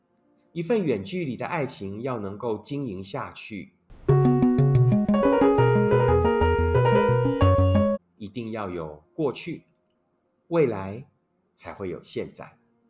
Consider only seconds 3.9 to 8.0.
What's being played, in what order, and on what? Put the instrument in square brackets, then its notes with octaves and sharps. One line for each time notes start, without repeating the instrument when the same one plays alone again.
[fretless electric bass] C#3 [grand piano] F#4
[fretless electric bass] B3
B3
C#3
B2
G#3
G#3
[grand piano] C#5
[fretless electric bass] C#4 [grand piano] B4
[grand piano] A#4
[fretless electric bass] C#4 [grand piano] G#4
[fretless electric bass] B2 [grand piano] A#4
[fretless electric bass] G#3
[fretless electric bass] B2 [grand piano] B4
[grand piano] A#4
[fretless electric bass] E2 [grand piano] G#4
[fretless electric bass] A#3 [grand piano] A#4
[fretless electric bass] E2 [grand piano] A#4
[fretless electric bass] E2
[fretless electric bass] B2 [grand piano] B4
[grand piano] A#4
[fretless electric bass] G#3 [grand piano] B4
[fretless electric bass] B2
C#4
[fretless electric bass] F#2 [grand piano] C#5
[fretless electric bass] F#2
[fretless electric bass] G#3 [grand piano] C#5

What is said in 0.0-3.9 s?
一份远距离的爱情要能够经营下去，